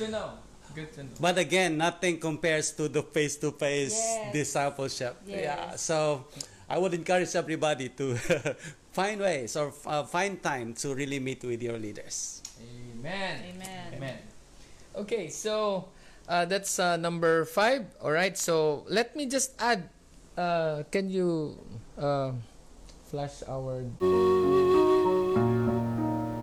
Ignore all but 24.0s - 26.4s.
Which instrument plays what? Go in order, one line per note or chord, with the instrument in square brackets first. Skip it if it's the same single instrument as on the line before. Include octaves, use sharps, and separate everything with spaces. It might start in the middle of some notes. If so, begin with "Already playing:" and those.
Already playing: [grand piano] F#2 [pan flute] F#4
[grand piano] A#3
C#3
D#4
F#3
A#2
A#2
D#4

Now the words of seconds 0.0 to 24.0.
to know. Good to know. But again, nothing compares to the face-to-face Yes. discipleship. Yeah. Yes. So I would encourage everybody to find ways or uh, find time to really meet with your leaders. Amen. Amen. Amen. Okay, so uh, that's uh, number five. All right. So let me just add. Uh, can you uh, flash our